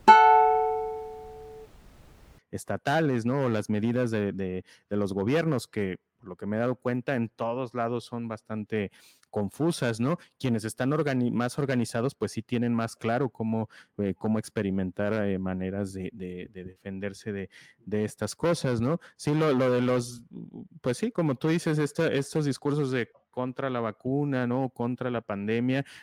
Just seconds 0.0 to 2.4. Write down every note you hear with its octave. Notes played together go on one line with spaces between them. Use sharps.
A4 F#5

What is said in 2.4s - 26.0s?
estatales, ¿no? O las medidas de, de los gobiernos que por lo que me he dado cuenta, en todos lados son bastante confusas, ¿no? Quienes están más organizados, pues sí tienen más claro cómo, eh, cómo experimentar eh, maneras de, defenderse de, estas cosas, ¿no? Sí, lo, de los, pues sí, como tú dices, estos discursos de contra la vacuna, ¿no? Contra la pandemia,